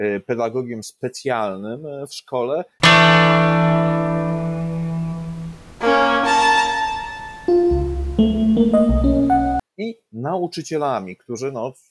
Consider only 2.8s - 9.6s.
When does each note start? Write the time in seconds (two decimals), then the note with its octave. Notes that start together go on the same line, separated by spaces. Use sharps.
2.83 E3 A3 D4
5.81 A#3 C#4
6.25 A5 A#5
7.48 F4
7.71 C#2
8.19 A3
8.57 A#3
8.73 D#5
8.89 B1
9.04 C#4
9.30 F#5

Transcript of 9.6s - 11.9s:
i nauczycielami, którzy, no